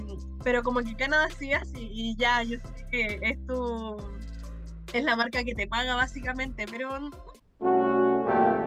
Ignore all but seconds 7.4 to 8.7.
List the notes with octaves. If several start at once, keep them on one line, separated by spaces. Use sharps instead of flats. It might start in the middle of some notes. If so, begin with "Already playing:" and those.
C2 A3 C#4 F#4
G#1 F2 A#2 A3 A#3 G4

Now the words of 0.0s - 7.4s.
pero como que Canadá sí así, y ya, yo sé que es tu. Es la marca que te paga básicamente, pero no,